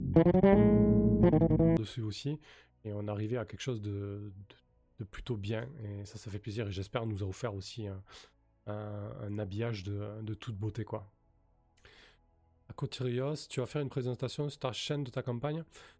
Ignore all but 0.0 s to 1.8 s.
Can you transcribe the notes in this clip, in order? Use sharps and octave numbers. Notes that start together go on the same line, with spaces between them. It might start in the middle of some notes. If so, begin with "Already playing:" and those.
Already playing: F#1 F2 C3
E3
F3
F#3
G3
A#1 A2 G#3
F3
D#3
E3
D#3
E3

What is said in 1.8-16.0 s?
dessus aussi. Et on est arrivé à quelque chose de, plutôt bien. Et ça, ça fait plaisir. Et j'espère nous a offert aussi un, habillage de, toute beauté, quoi. Acotirios, tu vas faire une présentation sur ta chaîne de ta campagne?